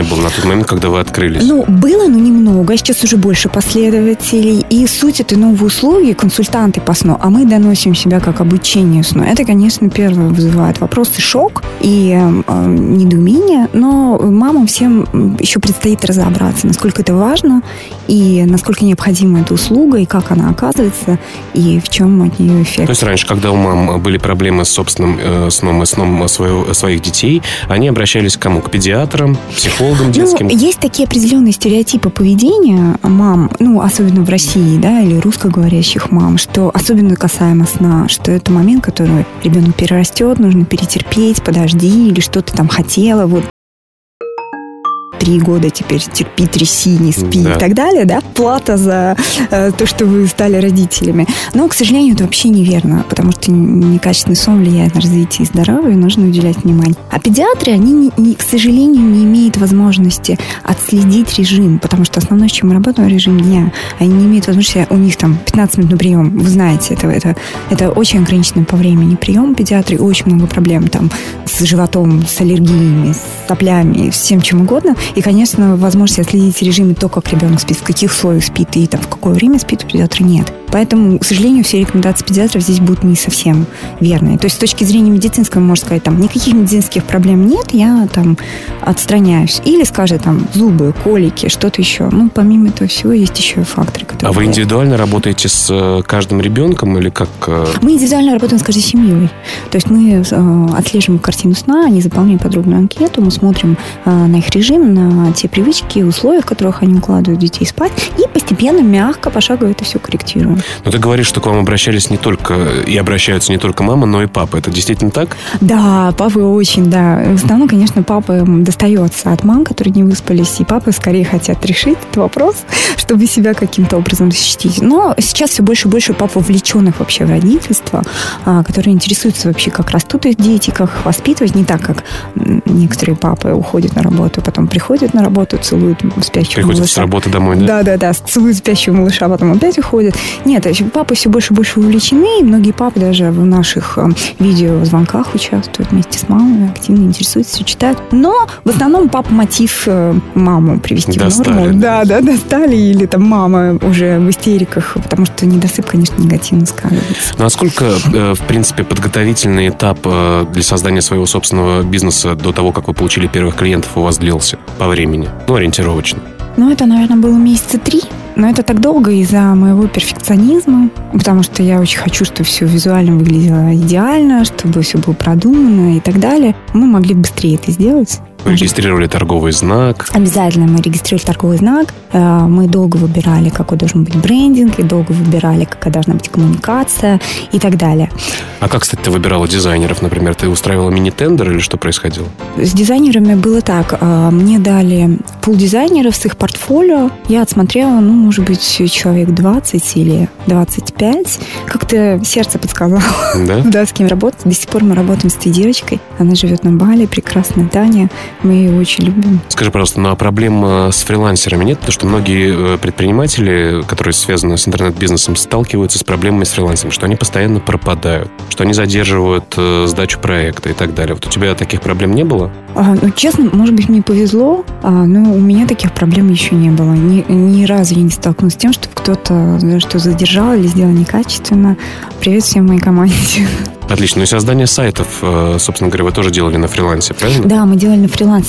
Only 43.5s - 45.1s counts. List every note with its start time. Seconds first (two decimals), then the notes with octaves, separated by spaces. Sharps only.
44.21 A#4
44.38 A#5
44.53 D4
44.85 D6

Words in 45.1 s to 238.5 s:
три года теперь терпи, тряси, не спи да. и так далее, да, плата за э, то, что вы стали родителями. Но, к сожалению, это вообще неверно, потому что некачественный сон влияет на развитие здоровья, и нужно уделять внимание. А педиатры, они, не, не, к сожалению, не имеют возможности отследить режим, потому что основное, с чем мы работаем, режим дня. Они не имеют возможности, у них там 15 минут на прием, вы знаете, это, это, это очень ограниченный по времени прием педиатры, очень много проблем там с животом, с аллергиями, соплями, с всем чем угодно. И, конечно, возможность отследить режим то, как ребенок спит, в каких условиях спит и там, в какое время спит, у педиатра нет. Поэтому, к сожалению, все рекомендации педиатров здесь будут не совсем верные. То есть с точки зрения медицинского, можно сказать, там никаких медицинских проблем нет, я там отстраняюсь. Или скажет там зубы, колики, что-то еще. Ну, помимо этого всего, есть еще факторы, которые... А вы индивидуально работаете с э, каждым ребенком или как? Э? Мы индивидуально работаем с каждой семьей. То есть мы э, отслеживаем картину сна, они заполняем подробную анкету, мы смотрим на их режим, на те привычки, условия, в которых они укладывают детей спать, и постепенно, мягко, пошагово это все корректируем. Но ты говоришь, что к вам обращались не только и обращаются не только мама, но и папа. Это действительно так? Да, папы очень, да. В основном, конечно, папа достается от мам, которые не выспались, и папы скорее хотят решить этот вопрос, чтобы себя каким-то образом защитить. Но сейчас все больше и больше пап вовлеченных вообще в родительство, а, которые интересуются вообще, как растут их дети, как их воспитывать, не так, как некоторые папы уходят на работу, потом приходят на работу, целуют спящего приходят малыша. с работы домой, да? Да, да, да, целуют спящего малыша, а потом опять уходят. Нет, папы все больше и больше увлечены, и многие папы даже в наших э, видеозвонках участвуют вместе с мамой, активно интересуются, все читают. Но в основном папа мотив э, маму привести достали, в норму. Да, да, достали, или там мама уже в истериках, потому что недосып, конечно, негативно сказывается. Сколько, э, в принципе, подготовительный этап для создания своего собственного бизнеса до того, как вы получили первых клиентов, у вас длился по времени? Ну, ориентировочно. Ну, это, наверное, было месяца три. Но это так долго из-за моего перфекционизма, потому что я очень хочу, чтобы все визуально выглядело идеально, чтобы все было продумано и так далее. Мы могли быстрее это сделать. Регистрировали торговый знак? Обязательно мы регистрировали торговый знак. Э, мы долго выбирали, какой должен быть брендинг, и долго выбирали, какая должна быть коммуникация и так далее. А как, кстати, ты выбирала дизайнеров, например? Ты устраивала мини-тендер или что происходило? С дизайнерами было так. Э, мне дали пул дизайнеров с их портфолио. Я отсмотрела, ну, может быть, человек 20 или 25. Как-то сердце подсказало. Да? да, с кем работать. До сих пор мы работаем с этой девочкой. Она живет на Бали, прекрасная Таня. Мы ее очень любим. Скажи, пожалуйста, ну а проблем э, с фрилансерами нет? Потому что многие э, предприниматели, которые связаны с интернет-бизнесом, сталкиваются с проблемами с фрилансером, что они постоянно пропадают, что они задерживают э, сдачу проекта и так далее. Вот у тебя таких проблем не было? А, ну, честно, может быть, мне повезло, а, но у меня таких проблем еще не было. Ни, ни разу я не столкнулась с тем, что кто-то что задержал или сделал некачественно. Привет всем моей команде. Отлично. Ну и создание сайтов, э, собственно говоря, вы тоже делали на фрилансе, правильно? Да, мы делали на фрилансе